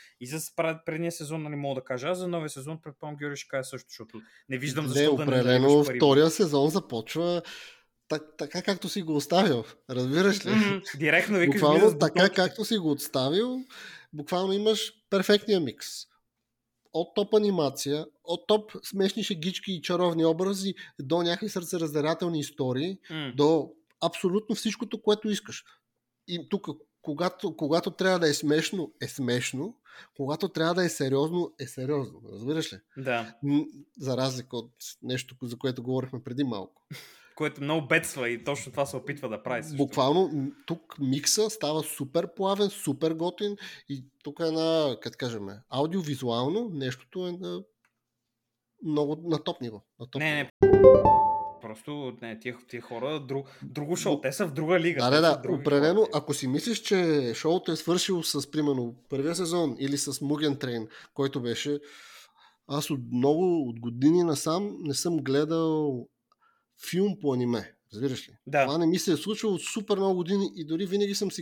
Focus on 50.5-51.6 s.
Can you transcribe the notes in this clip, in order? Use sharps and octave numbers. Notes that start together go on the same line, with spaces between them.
G4
G4
C5
D5
A5